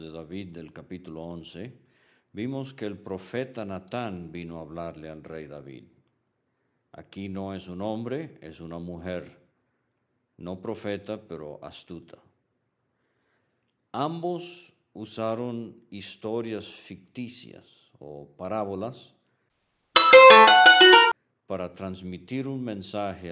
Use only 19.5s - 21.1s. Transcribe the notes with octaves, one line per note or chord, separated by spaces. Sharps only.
E6
C5
A3
F#5
F#5
F#4
A#4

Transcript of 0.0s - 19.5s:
de David del capítulo 11, vimos que el profeta Natán vino a hablarle al rey David. Aquí no es un hombre, es una mujer, no profeta, pero astuta. Ambos usaron historias ficticias o parábolas